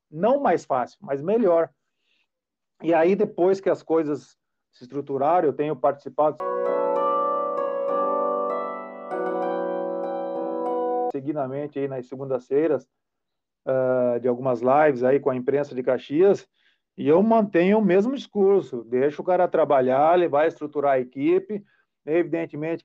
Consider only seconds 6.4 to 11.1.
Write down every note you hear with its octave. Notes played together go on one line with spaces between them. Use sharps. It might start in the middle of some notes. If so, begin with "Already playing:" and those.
Already playing: F#3 B3 E4 B4 C#5
A3 D4 E5
D5
C#5
G3 B3 D4 D5
E5
F#3 B3 E4 F#5
F#5
G5
G5
G3 B3 E4
F#5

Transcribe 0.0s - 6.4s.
Não mais fácil, mas melhor. E aí, depois que as coisas se estruturaram, eu tenho participado